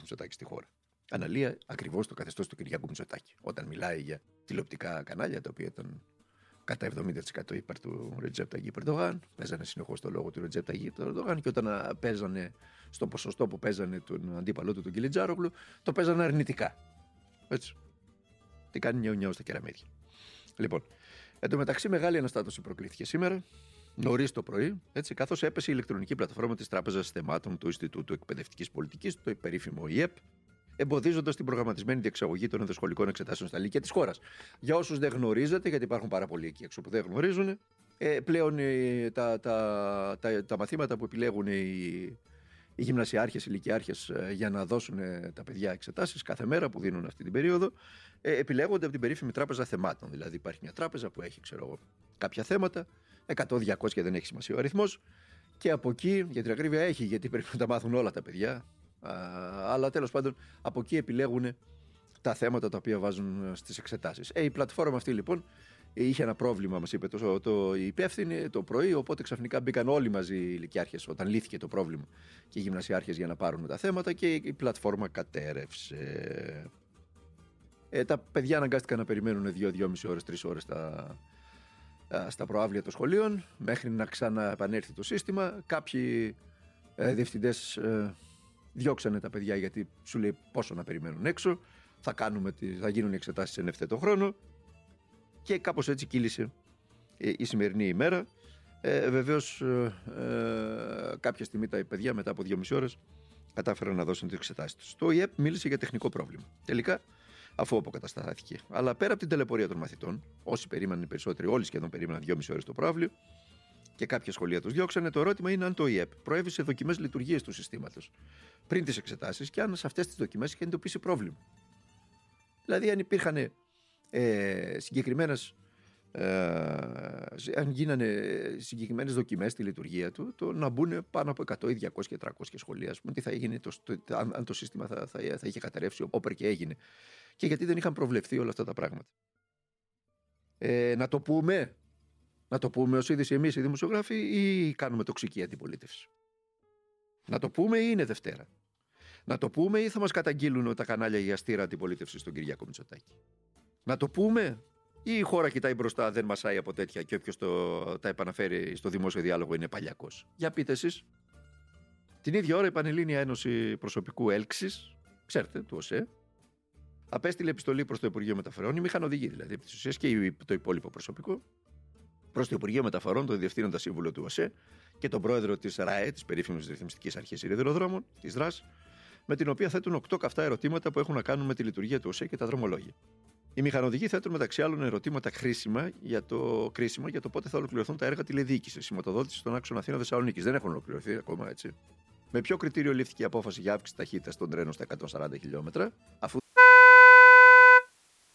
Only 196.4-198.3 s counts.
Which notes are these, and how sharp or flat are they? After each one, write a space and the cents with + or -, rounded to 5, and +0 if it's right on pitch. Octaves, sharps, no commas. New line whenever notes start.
B4 +30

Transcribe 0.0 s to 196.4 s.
Μητσοτάκης στη χώρα. Αναλύα ακριβώς το καθεστώς του Κυριάκου Μητσοτάκη. Όταν μιλάει για τηλεοπτικά κανάλια τα οποία ήταν κατά 70% υπέρ του Ρετζέπ Ταγί Περντογάν, παίζανε συνεχώς το λόγο του Ρετζέπ Ταγί Περντογάν και όταν παίζανε στο ποσοστό που παίζανε τον αντίπαλό του τον Κιλιτζάρογλου, το παίζανε αρνητικά. Έτσι. Τι κάνει νιάου νιάου στα κεραμίδια. Λοιπόν, εν τω μεταξύ μεγάλη αναστάτωση προκλήθηκε σήμερα νωρίς το πρωί, έτσι, καθώς έπεσε η ηλεκτρονική πλατφόρμα της Τράπεζας Θεμάτων του Ινστιτούτου Εκπαιδευτικής Πολιτικής, το περίφημο ΙΕΠ, εμποδίζοντας την προγραμματισμένη διεξαγωγή των ενδοσχολικών εξετάσεων στα Λύκεια της χώρας. Για όσους δεν γνωρίζετε, γιατί υπάρχουν πάρα πολλοί εκεί έξω που δεν γνωρίζουν, ε, πλέον ε, τα, τα, τα, τα, μαθήματα που επιλέγουν οι, οι γυμνασιάρχες, οι ηλικιάρχε ε, για να δώσουν ε, τα παιδιά εξετάσεις κάθε μέρα που δίνουν αυτή την περίοδο, ε, επιλέγονται από την περίφημη τράπεζα θεμάτων. Δηλαδή, υπάρχει μια τράπεζα που έχει, ξέρω εγώ, κάποια θέματα 100-200 και δεν έχει σημασία ο αριθμός. Και από εκεί, για την ακρίβεια, έχει, γιατί πρέπει να τα μάθουν όλα τα παιδιά. αλλά τέλος πάντων, από εκεί επιλέγουν τα θέματα τα οποία βάζουν ε, στις εξετάσεις. Ε, η πλατφόρμα αυτή λοιπόν είχε ένα πρόβλημα, μας είπε το, το υπεύθυνη το πρωί. Οπότε ξαφνικά μπήκαν όλοι μαζί οι ηλικιάρχες όταν λύθηκε το πρόβλημα και οι γυμνασιάρχες για να πάρουν τα θέματα και η πλατφόρμα κατέρευσε. Ε, τα παιδιά αναγκάστηκαν να περιμένουν 2-2,5 ώρες, 3 ώρες τα, στα προάβλια των σχολείων μέχρι να ξαναεπανέλθει το σύστημα. Κάποιοι ε, διευθυντές ε, διώξανε τα παιδιά γιατί σου λέει πόσο να περιμένουν έξω. Θα, κάνουμε, θα γίνουν οι εξετάσεις εν ευθέτω χρόνο. Και κάπως έτσι κύλησε ε, η σημερινή ημέρα. Ε, Βεβαίως, ε, ε, κάποια στιγμή τα παιδιά μετά από δύο μισή ώρες κατάφεραν να δώσουν τις εξετάσεις τους. Το ΙΕΠ μίλησε για τεχνικό πρόβλημα. Τελικά αφού αποκαταστάθηκε. Αλλά πέρα από την ταλαιπωρία των μαθητών, όσοι περίμεναν οι περισσότεροι, όλοι σχεδόν περίμεναν δυόμιση ώρες το πρόβλημα και κάποια σχολεία τους διώξανε, το ερώτημα είναι αν το ΙΕΠ προέβησε δοκιμές λειτουργίε του συστήματος πριν τις εξετάσεις και αν σε αυτές τις δοκιμές είχε εντοπίσει πρόβλημα. Δηλαδή, αν υπήρχαν ε, συγκεκριμένες. Ε, αν γίνανε συγκεκριμένες δοκιμές στη λειτουργία του, το να μπουν πάνω από 100 ή 200 και 300 σχολεία, πούμε, τι θα έγινε, το, το, αν, το σύστημα θα, θα, θα είχε καταρρεύσει, όπερ και έγινε και γιατί δεν είχαν προβλεφθεί όλα αυτά τα πράγματα. Ε, να το πούμε, να το πούμε ως είδηση εμείς οι δημοσιογράφοι ή κάνουμε τοξική αντιπολίτευση. Να το πούμε ή είναι Δευτέρα. Να το πούμε ή θα μας καταγγείλουν τα κανάλια για αστήρα αντιπολίτευσης στον Κυριάκο Μητσοτάκη. Να το πούμε ή η χώρα κοιτάει μπροστά, δεν μασάει από τέτοια και όποιος τα επαναφέρει στο δημόσιο διάλογο είναι παλιακός. Για πείτε εσείς. Την ίδια ώρα η Πανελλήνια Ένωση Προσωπικού Έλξης, ξέρετε, του ΟΣΕ, απέστειλε επιστολή προς το Υπουργείο Μεταφορών, η μηχανοδηγή δηλαδή, επί της ουσίας και το υπόλοιπο προσωπικό, προς το Υπουργείο Μεταφορών, τον Διευθύνοντα Σύμβουλο του ΟΣΕ και τον πρόεδρο της ΡΑΕ, της περίφημης Ρυθμιστικής Αρχής Ιδρυδροδρόμων, της ΔΡΑΣ, με την οποία θέτουν οκτώ καυτά ερωτήματα που έχουν να κάνουν με τη λειτουργία του ΟΣΕ και τα δρομολόγια. Οι μηχανοδηγοί θέτουν μεταξύ άλλων ερωτήματα χρήσιμα για το, κρίσιμα για το πότε θα ολοκληρωθούν τα έργα τηλεδιοίκησης, σηματοδότηση των άξονα Αθήνα Θεσσαλονίκης. Δεν έχουν ολοκληρωθεί ακόμα έτσι. Με ποιο κριτήριο λήφθηκε η απόφαση για αύξηση ταχύτητας των τρένων στα 140 χιλιόμετρα, αφού